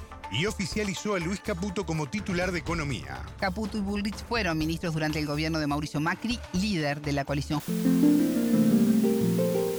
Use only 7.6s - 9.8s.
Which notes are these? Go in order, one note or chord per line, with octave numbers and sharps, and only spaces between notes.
F3 A3
C3 F3 A3 C4
A#3 D4
C4 E4
A#3 D4
D4
C3 E3 A3 C4
A3
G3 A#3
A3 C4
G4 A#4
A#2 F3
A4 C5
G4 A#4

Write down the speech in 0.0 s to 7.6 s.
y oficializó a Luis Caputo como titular de Economía. Caputo y Bullrich fueron ministros durante el gobierno de Mauricio Macri, líder de la coalición